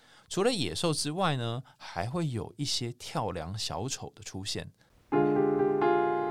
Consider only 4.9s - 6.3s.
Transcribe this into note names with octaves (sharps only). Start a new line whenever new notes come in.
D3 G#3 F4 G#4
G4
G4
F4 G#4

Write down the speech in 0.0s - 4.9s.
除了野兽之外呢，还会有一些跳梁小丑的出现。